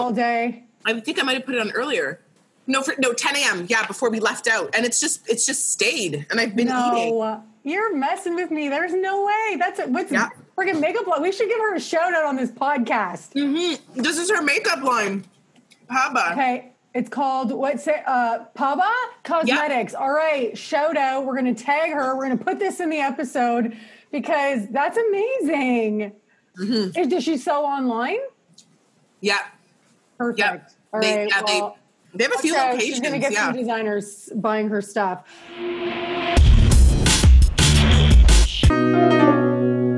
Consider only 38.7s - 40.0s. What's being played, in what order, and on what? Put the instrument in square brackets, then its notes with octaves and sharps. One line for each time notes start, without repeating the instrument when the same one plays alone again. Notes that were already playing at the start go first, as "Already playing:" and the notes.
Already playing: [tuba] B2 [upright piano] D#4
[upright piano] F4
E4
D#4
D4
C#4